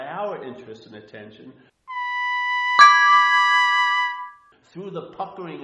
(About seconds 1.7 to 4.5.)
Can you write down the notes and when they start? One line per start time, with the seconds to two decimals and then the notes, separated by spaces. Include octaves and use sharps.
1.90 B5
2.79 D6 G#6